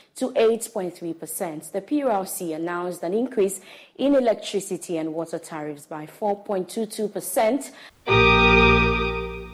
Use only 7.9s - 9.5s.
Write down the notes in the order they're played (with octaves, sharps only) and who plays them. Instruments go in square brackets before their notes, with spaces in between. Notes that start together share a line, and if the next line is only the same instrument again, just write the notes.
[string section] A#1 G4 A#4 D6 D#6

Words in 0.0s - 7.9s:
to 8.3%. The PURC announced an increase in electricity and water tariffs by 4.22%